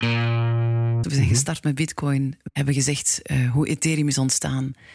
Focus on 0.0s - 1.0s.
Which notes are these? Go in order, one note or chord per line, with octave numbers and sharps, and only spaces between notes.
A#2